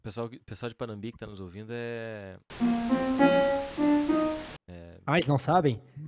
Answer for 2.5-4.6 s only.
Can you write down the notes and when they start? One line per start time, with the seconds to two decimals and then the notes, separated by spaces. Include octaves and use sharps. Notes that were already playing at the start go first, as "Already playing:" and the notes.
2.60 A#3
2.89 C4
3.19 C#4
3.78 D4
4.08 D#4